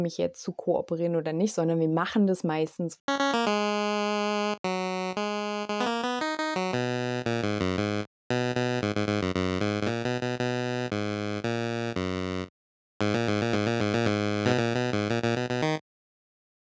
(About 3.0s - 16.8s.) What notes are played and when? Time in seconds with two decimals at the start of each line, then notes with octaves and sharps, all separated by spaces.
3.08 C#4
3.20 C#4
3.34 A#3
3.47 G#3
4.64 F#3
5.17 G#3
5.69 G#3
5.80 B3
5.86 A#3
6.04 B3
6.21 D#4
6.39 D#4
6.56 F#3
6.73 B2
7.26 A#2
7.43 G#2
7.61 F#2
7.78 G#2
8.30 B2
8.56 B2
8.82 G#2
8.95 G#2
9.08 G#2
9.22 F#2
9.35 F#2
9.61 G#2
9.83 G#2
9.87 A#2
10.05 B2
10.22 B2
10.40 B2
10.92 G#2
11.44 A#2
11.96 F#2
13.01 G#2
13.14 A#2
13.27 G#2
13.41 A#2
13.53 G#2
13.67 A#2
13.80 G#2
13.93 A#2
14.06 G#2
14.46 B2
14.58 A#2
14.75 B2
14.93 G#2
15.10 A#2
15.23 A#2
15.36 B2
15.50 B2
15.62 D#3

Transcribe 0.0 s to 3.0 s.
mich jetzt zu kooperieren oder nicht, sondern wir machen das meistens,